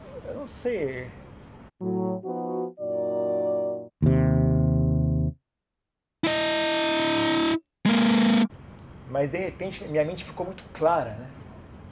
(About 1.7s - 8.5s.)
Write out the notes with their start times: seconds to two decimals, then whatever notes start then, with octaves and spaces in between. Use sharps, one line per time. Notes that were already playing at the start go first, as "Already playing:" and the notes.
1.80 A2 F#3
2.24 F3 B3 D#4 F#4
2.80 F#2 A#2 D#4 F#4 D5
4.02 D#2 C3
6.24 E4 D#5
7.86 G#3 A#3